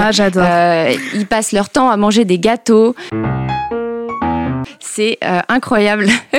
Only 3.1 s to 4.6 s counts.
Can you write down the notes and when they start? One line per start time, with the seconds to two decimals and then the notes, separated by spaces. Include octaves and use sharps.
3.12 A2
3.23 C2
3.49 G#5
3.71 A#3
4.09 C#6
4.22 E2
4.46 C3